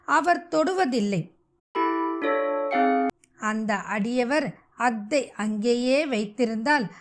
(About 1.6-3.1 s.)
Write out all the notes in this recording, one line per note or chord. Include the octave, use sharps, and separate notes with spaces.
E4 G4 A4 B5
D4 F4 A4 C#5
C4 D#4 G#4 F5 G5 C#7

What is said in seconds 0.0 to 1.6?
அவர் தொடுவதில்லை.